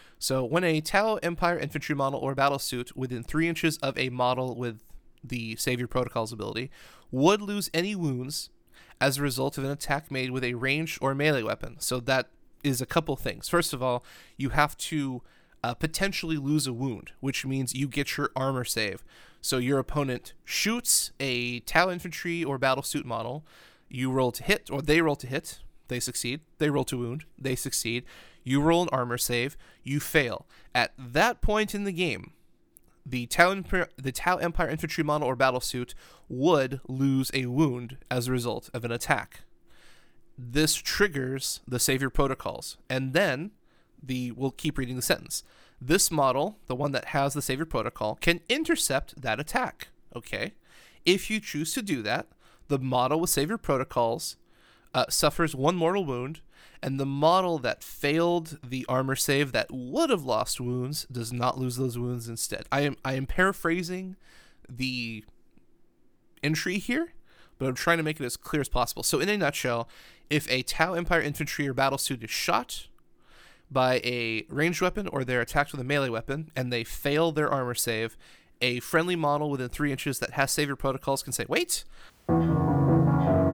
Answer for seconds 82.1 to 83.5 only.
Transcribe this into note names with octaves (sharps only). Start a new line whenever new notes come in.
E2
F#1
C#3
E2
C#4
F#2